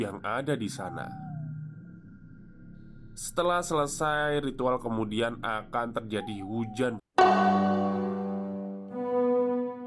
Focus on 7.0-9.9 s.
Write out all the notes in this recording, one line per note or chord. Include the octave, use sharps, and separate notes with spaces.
G2 F#4 F#5
B3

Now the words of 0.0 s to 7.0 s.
yang ada di sana. Setelah selesai ritual, kemudian akan terjadi hujan